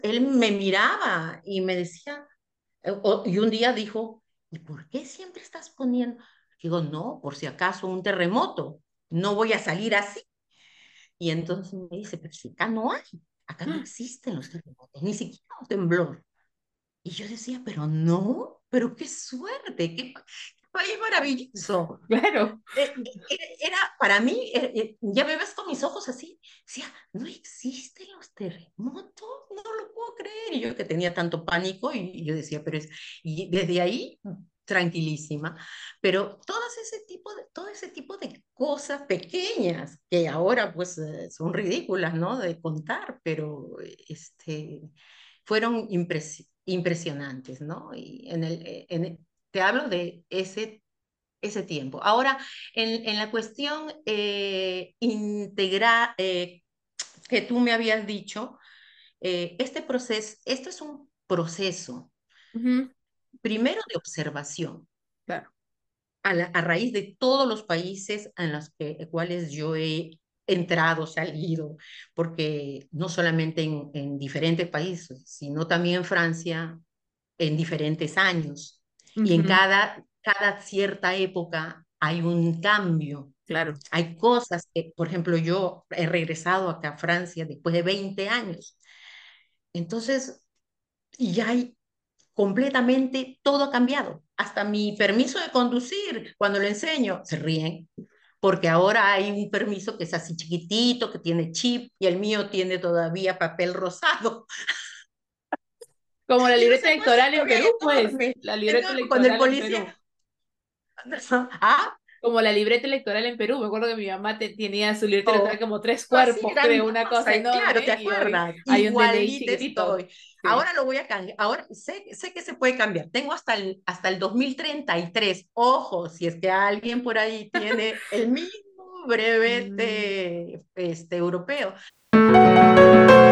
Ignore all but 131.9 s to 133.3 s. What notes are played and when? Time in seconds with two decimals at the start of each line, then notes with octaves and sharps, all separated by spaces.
132.13 A3
132.28 B2
132.34 F#5
132.45 F#3
132.56 F#5
132.61 A3
132.77 B2 C#5
132.93 A3
133.08 B2 C5